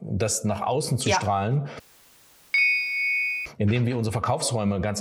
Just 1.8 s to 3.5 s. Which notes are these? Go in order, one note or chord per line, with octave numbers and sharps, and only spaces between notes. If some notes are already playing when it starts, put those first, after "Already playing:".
C#7 D#7